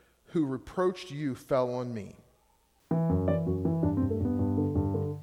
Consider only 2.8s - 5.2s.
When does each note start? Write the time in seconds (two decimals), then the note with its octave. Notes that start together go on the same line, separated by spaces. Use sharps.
2.91 E3
3.09 F#2
3.28 E3 D5
3.46 F#2 F#4
3.65 E3 E4
3.83 G2 D4
3.97 C4
4.02 G2
4.10 A3
4.20 G2 B3
4.39 G2
4.57 D3
4.75 G2
4.94 D3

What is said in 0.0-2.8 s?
who reproached you fell on me.